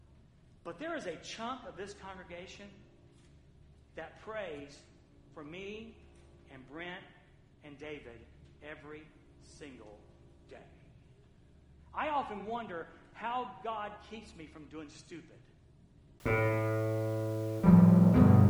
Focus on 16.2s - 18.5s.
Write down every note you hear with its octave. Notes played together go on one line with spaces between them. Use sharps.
A2
A2 F3 G3
G2 B2 D3 G#3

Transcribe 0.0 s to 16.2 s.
but there is a chunk of this congregation that prays for me and Brent and David every single day. I often wonder how God keeps me from doing stupid.